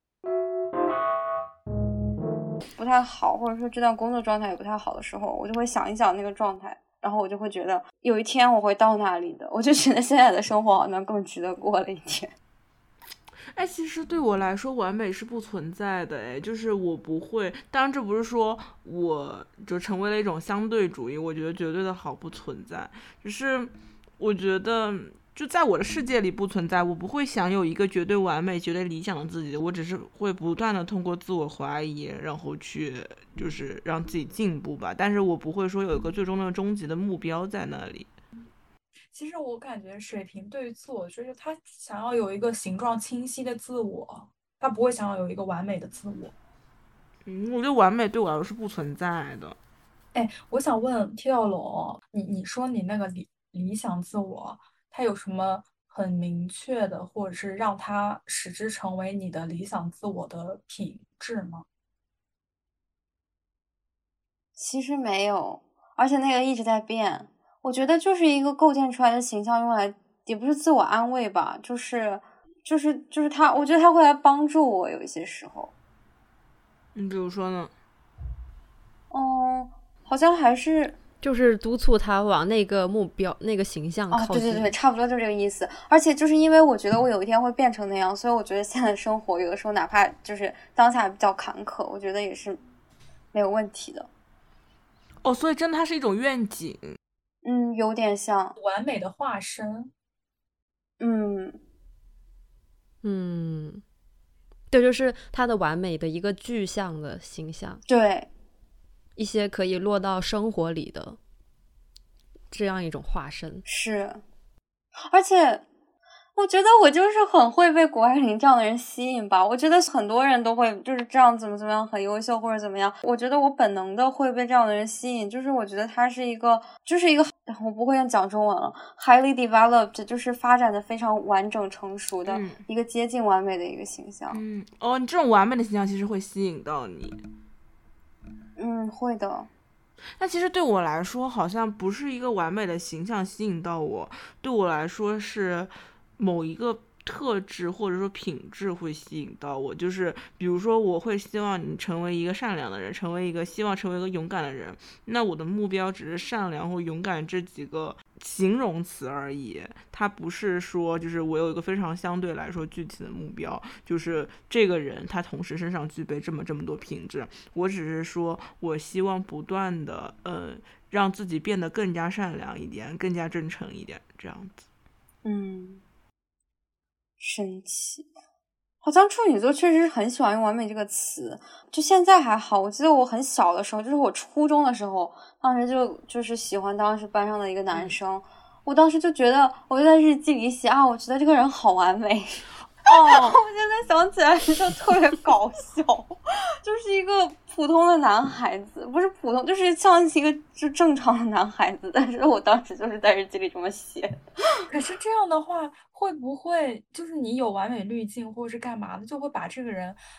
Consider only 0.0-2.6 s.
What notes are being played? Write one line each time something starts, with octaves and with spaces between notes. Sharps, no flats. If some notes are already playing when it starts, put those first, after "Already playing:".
F#4 E5
D#4 F4 G4 C5
E5 G5 C#6 D#6 F#6
C#2 A2 G#3
D#3 F3 A3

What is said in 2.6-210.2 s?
不太好，或者说这段工作状态也不太好的时候，我就会想一想那个状态，然后我就会觉得有一天我会到那里的，我就觉得现在的生活好像更值得过了一天。哎，其实对我来说，完美是不存在的。哎，就是我不会，当然这不是说我就成为了一种相对主义，我觉得绝对的好不存在，只是我觉得。就在我的世界里不存在，我不会想有一个绝对完美、绝对理想的自己，我只是会不断的通过自我怀疑，然后去就是让自己进步吧。但是我不会说有一个最终的终极的目标在那里。其实我感觉水瓶对于自我追求，他想要有一个形状清晰的自我，他不会想要有一个完美的自我。嗯，我觉得完美对我来说是不存在的。哎，我想问小龙，你你说你那个理理想自我。他有什么很明确的，或者是让他使之成为你的理想自我的品质吗？其实没有，而且那个一直在变。我觉得就是一个构建出来的形象，用来也不是自我安慰吧，就是就是就是他，我觉得他会来帮助我有一些时候。你比如说呢？嗯，好像还是。就是督促他往那个目标、那个形象靠近。对对对，差不多就这个意思。而且就是因为我觉得我有一天会变成那样，所以我觉得现在生活有的时候哪怕就是当下比较坎坷，我觉得也是没有问题的。哦，所以真的它是一种愿景。嗯，有点像完美的化身。嗯嗯，对，就是他的完美的一个具象的形象。对。一些可以落到生活里的这样一种化身是，而且我觉得我就是很会被谷爱凌这样的人吸引吧。我觉得很多人都会就是这样怎么怎么样很优秀或者怎么样。我觉得我本能的会被这样的人吸引，就是我觉得他是一个就是一个 我不会讲中文了，highly developed，就是发展的非常完整成熟的一个接近完美的一个形象。嗯，哦，你这种完美的形象其实会吸引到你。嗯，会的。那其实对我来说，好像不是一个完美的形象吸引到我，对我来说是某一个。特质或者说品质会吸引到我，就是比如说，我会希望你成为一个善良的人，成为一个希望成为一个勇敢的人。那我的目标只是善良或勇敢这几个形容词而已，它不是说就是我有一个非常相对来说具体的目标，就是这个人他同时身上具备这么这么多品质。我只是说我希望不断的呃让自己变得更加善良一点，更加真诚一点，这样子。嗯。生气，好像处女座确实是很喜欢用“完美”这个词。就现在还好，我记得我很小的时候，就是我初中的时候，当时就就是喜欢当时班上的一个男生，我当时就觉得，我就在日记里写啊，我觉得这个人好完美。哦，我现在想起来就特别搞笑，就是一个普通的男孩子，不是普通，就是像一个就正常的男孩子。但是我当时就是在日记里这么写。可是这样的话，会不会就是你有完美滤镜或者是干嘛的，就会把这个人